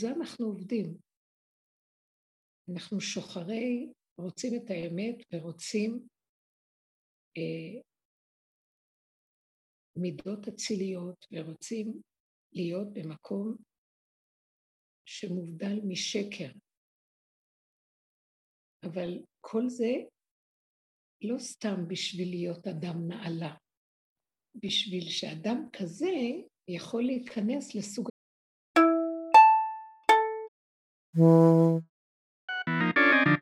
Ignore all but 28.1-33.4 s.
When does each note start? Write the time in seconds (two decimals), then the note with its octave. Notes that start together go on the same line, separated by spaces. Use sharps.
28.76 E4
29.34 A5
30.09 A4
31.14 E3
32.49 F#5
32.67 E3 B3
32.81 F3 A#3 D#4
32.96 C#4 D4 F4 A4 C#5 D5
33.12 C4 C#4 D5 D#5 G#5
33.26 D3 F3 D4 D#4